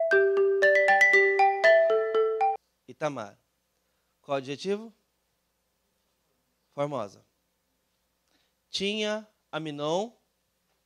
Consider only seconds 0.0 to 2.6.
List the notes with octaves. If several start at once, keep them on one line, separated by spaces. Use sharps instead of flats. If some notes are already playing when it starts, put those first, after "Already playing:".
Already playing: E5
G4 G6
G4
D5 A6
B6
G5 A6
B6
G4 B6
G5
E5 A6
A4
A4
G5